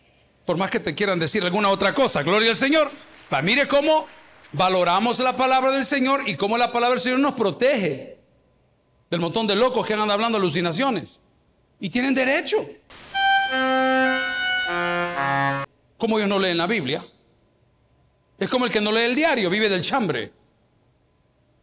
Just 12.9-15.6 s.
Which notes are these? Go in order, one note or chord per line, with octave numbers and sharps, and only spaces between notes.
G5
C4
F#5
F3
C#3